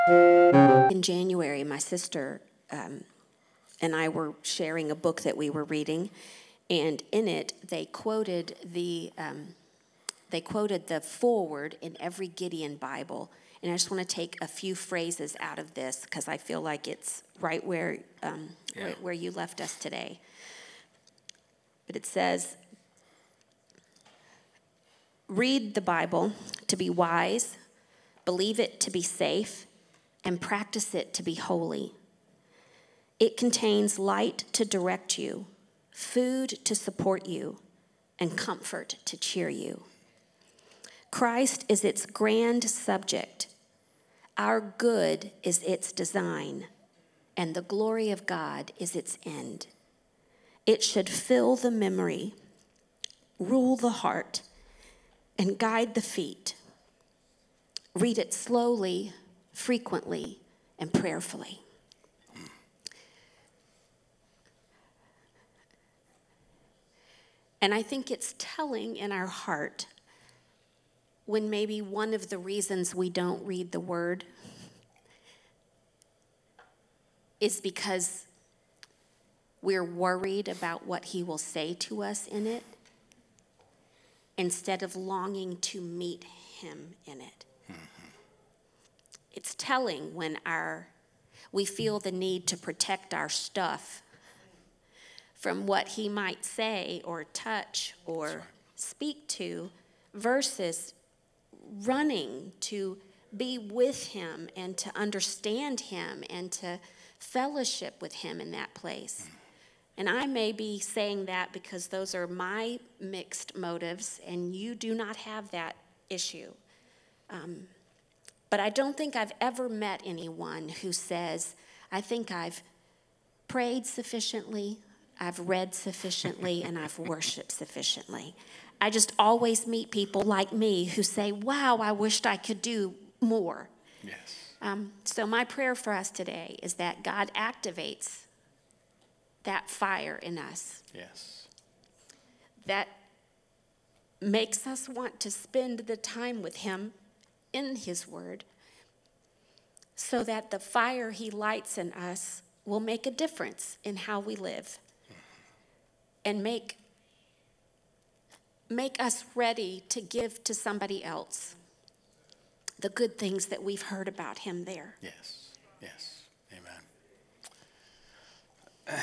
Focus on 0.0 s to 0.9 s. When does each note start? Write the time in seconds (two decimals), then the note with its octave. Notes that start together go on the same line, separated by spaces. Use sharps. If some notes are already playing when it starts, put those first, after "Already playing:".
Already playing: F5
0.09 F3
0.53 C#3 G5
0.68 C3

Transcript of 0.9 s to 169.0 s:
in January, my sister um, and I were sharing a book that we were reading, and in it they quoted the um, they quoted the foreword in every Gideon Bible. And I just want to take a few phrases out of this because I feel like it's right where, um, yeah. where, where you left us today. But it says, read the Bible to be wise, believe it to be safe, and practice it to be holy. It contains light to direct you, food to support you, and comfort to cheer you. Christ is its grand subject. Our good is its design, and the glory of God is its end. It should fill the memory, rule the heart, and guide the feet. Read it slowly frequently, and prayerfully. And I think it's telling in our heart when maybe one of the reasons we don't read the word is because we're worried about what he will say to us in it instead of longing to meet him in it. Mm-hmm it's telling when our we feel the need to protect our stuff from what he might say or touch or speak to versus running to be with him and to understand him and to fellowship with him in that place. And I may be saying that because those are my mixed motives, and you do not have that issue. Um, but I don't think I've ever met anyone who says, I think I've prayed sufficiently, I've read sufficiently, and I've worshiped sufficiently. I just always meet people like me who say, Wow, I wished I could do more. Yes. Um, so, my prayer for us today is that God activates that fire in us Yes. that makes us want to spend the time with Him in His Word so that the fire He lights in us will make a difference in how we live and make, make us ready to give to somebody else the good things that we've heard about Him there. Yes. Yes. Amen.